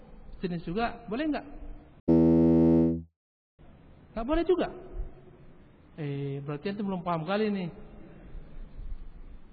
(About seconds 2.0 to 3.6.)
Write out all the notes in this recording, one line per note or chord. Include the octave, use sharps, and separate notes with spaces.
E2